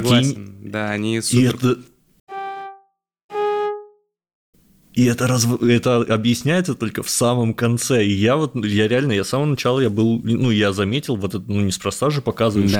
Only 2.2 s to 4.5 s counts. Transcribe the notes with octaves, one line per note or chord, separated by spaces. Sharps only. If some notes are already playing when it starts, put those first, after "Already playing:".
G4
G#4